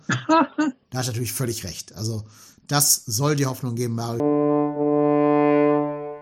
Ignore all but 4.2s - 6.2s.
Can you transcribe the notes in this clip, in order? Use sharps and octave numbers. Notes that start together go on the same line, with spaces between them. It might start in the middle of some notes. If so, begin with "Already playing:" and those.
Already playing: D3
D3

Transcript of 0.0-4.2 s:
da hat er natürlich völlig recht. Also das soll die Hoffnung geben, Mario.